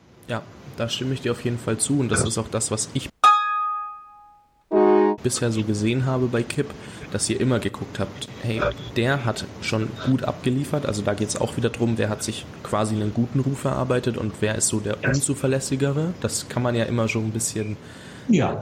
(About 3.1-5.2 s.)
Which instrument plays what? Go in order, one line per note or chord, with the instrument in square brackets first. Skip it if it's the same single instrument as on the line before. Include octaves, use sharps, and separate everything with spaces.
[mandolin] G#5 D#6
[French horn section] G#3 D#4 F#4